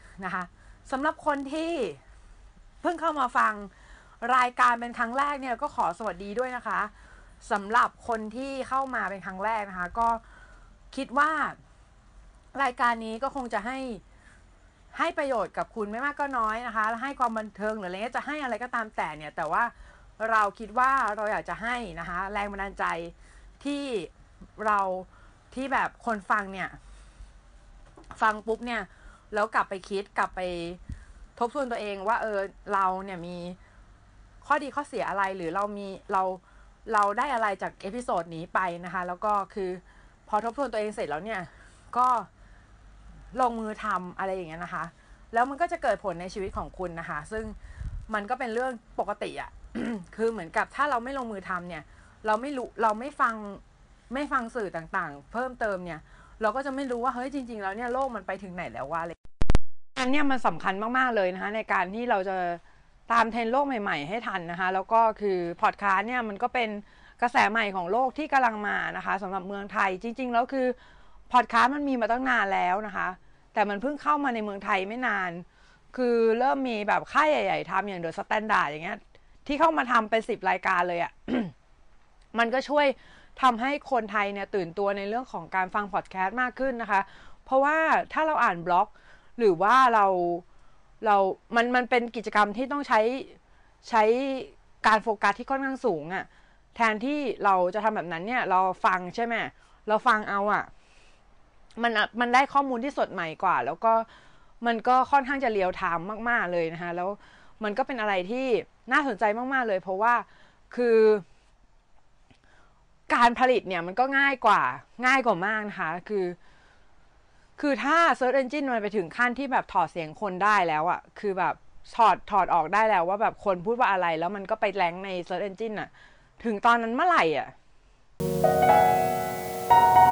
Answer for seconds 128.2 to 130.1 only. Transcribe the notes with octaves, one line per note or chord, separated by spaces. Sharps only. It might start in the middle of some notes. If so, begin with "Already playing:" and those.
Already playing: D#2 F#3 A#3
D#5 F#5
F#5
E5 G#5
F#5 A#5
F#5 A#5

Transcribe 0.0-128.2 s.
นะคะสำหรับคนที่เพิ่งเข้ามาฟังรายการเป็นครั้งแรกเนี่ยก็ขอสวัสดีด้วยนะคะสำหรับคนที่เข้ามาเป็นครั้งแรกนะคะ ก็คิดว่ารายการนี้ก็คงจะให้ให้ประโยชน์กับคุณไม่มากก็น้อยนะคะ ให้ความบันเทิงหรืออะไรเงี้ยจะให้อะไรก็ตามแต่เนี่ย แต่ว่าเราคิดว่าเราอยากจะให้นะคะ แรงบันดาลใจที่เราที่แบบคนฟังเนี่ยฟังปุ๊บเนี่ยแล้วกลับไปคิดกลับไปทบทวนตัวเองว่าเออเราเนี่ยมีข้อดีข้อเสียอะไรหรือเรามีเรา เราได้อะไรจาก episode นี้ไปนะคะ แล้วก็คือ พอทบทวนตัวเองเสร็จแล้วเนี่ยก็ลงมือทำอะไรอย่างเงี้ยนะคะแล้วมันก็จะเกิดผลในชีวิตของคุณนะคะ ซึ่งมันก็เป็นเรื่องปกติอะค่ะคือเหมือนกับถ้าเราไม่ลงมือทำเนี่ยเราไม่รู้เราไม่ฟังไม่ฟังสื่อต่างๆ เพิ่มเติมเนี่ยเราก็จะไม่รู้ว่าเฮ้ยจริง ๆ แล้วเนี่ยโลกมันไปถึงไหนแล้ววะอะไรอันเนี้ยมันสำคัญมากๆเลยนะคะในการที่เราจะตามเทรนด์โลกใหม่ ๆ ให้ทันนะคะ แล้วก็คือพอดคาสต์เนี่ยมันก็เป็นกระแสใหม่ของโลกที่กำลังมานะคะสำหรับเมืองไทยจริง ๆ แล้วคือพอดคาสต์มันมีมาตั้งนานแล้วนะคะแต่มันเพิ่งเข้ามาในเมืองไทยไม่นาน คือเริ่มมีแบบค่ายใหญ่ๆทำอย่าง The Standard อย่างเงี้ย ที่เข้ามาทำเป็นสิบรายการเลยอะ่ะมันก็ช่วยทำให้คนไทยเนี่ยตื่นตัวในเรื่องของการฟังพอดแคสต์มากขึ้นนะคะเพราะว่าถ้าเราอ่านบล็อกหรือว่าเราเรามัน มันเป็นกิจกรรมที่ต้องใช้ใช้การโฟกัสที่ค่อนข้างสูงอะ่ะแทนที่เราจะทำแบบนั้นเนี่ย เราฟังใช่ไหมเราฟังเอาอะ่ะมัน มันได้ข้อมูลที่สดใหม่กว่า แล้วก็มันก็ค่อนข้างจะเรียวไทม์มาก ๆ เลยนะคะ แล้วมันก็เป็นอะไรที่น่าสนใจมาก ๆ เลย เพราะว่าคือการผลิตเนี่ย มันก็ง่ายกว่าง่ายกว่ามากนะคะ คือ คือถ้า Search Engine มันไปถึงขั้นที่แบบถอดเสียงคนได้แล้วอะคือแบบ ถอดถอดออกได้แล้วว่าแบบคนพูดว่าอะไร แล้วมันก็ไปแรงใน Search Engine อะ ถึงตอนนั้นเมื่อไหร่อะ